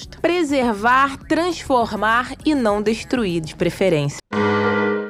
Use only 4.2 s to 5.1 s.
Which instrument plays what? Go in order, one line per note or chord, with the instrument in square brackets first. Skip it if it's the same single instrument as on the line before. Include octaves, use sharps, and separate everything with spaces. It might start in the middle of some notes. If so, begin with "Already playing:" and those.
[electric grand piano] G#2 [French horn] G#3 [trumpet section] D4 B4
[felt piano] A#4